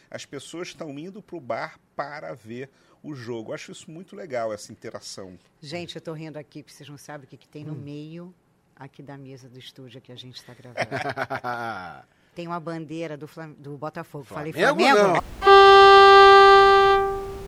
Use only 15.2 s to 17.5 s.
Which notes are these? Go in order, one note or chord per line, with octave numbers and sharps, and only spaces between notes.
G4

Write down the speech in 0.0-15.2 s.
as pessoas estão indo para o bar para ver o jogo. Eu acho isso muito legal essa interação. Gente, eu tô rindo aqui porque vocês não sabem o que, que tem no meio aqui da mesa do estúdio que a gente está gravando. tem uma bandeira do, Flam... do Botafogo. Falei Flamengo, Flamengo? não.